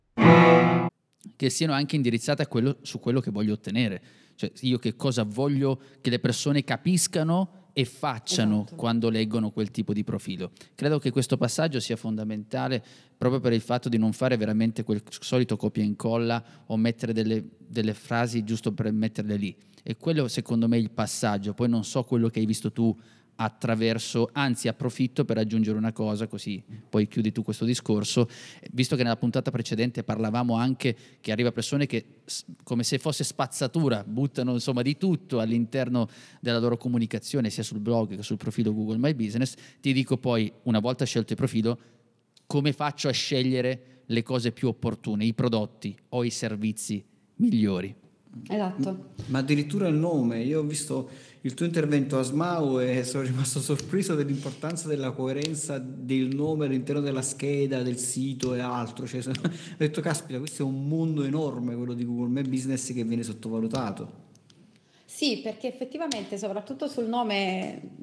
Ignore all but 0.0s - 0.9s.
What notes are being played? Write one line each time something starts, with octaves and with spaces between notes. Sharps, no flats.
B2 E3 F3